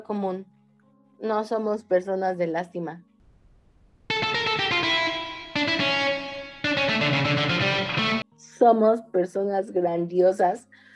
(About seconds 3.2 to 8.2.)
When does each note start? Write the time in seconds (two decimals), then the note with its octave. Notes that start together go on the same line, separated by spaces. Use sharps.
4.11 A4
4.23 A4
4.35 A#4
4.47 A4
4.59 G4
4.71 F4
4.83 E4
5.56 D4
5.68 E4
5.80 C#4
6.65 D4
6.77 C#4
6.89 A3
7.01 D3
7.13 C#3
7.25 D3
7.38 D3
7.50 F3
7.62 G3
7.99 A3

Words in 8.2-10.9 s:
somos personas grandiosas